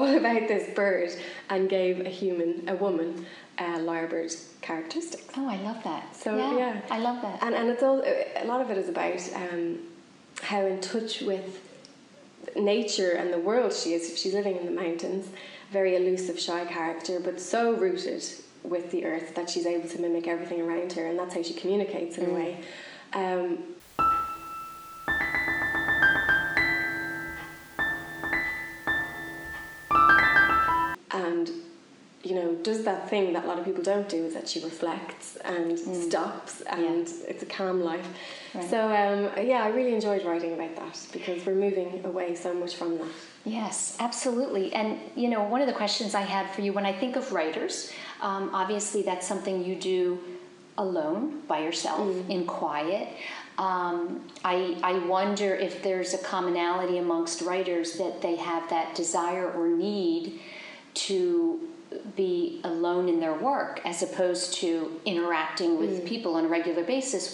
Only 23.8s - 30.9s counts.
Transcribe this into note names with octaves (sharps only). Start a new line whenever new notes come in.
E6
A6
B6
B6
A6
A6
A6
A6
G6
A6
G6
B6
A6
A6
B6
A6
D6
E6
G6
B6
A6
G6
E6
B5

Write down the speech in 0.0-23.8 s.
about this bird and gave a human, a woman, uh, lyrebird characteristics. Oh, I love that. So yeah, yeah, I love that. And and it's all a lot of it is about um, how in touch with nature and the world she is. She's living in the mountains, very elusive, shy character, but so rooted with the earth that she's able to mimic everything around her, and that's how she communicates in Mm. a way. Um,